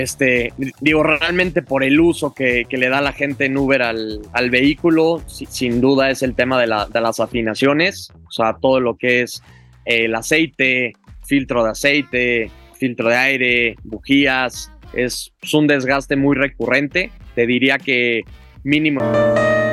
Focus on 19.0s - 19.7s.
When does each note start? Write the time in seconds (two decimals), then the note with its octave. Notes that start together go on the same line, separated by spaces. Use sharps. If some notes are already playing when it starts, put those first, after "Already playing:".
Already playing: A#2 A3 D#4 D5
19.14 D5
19.36 D#5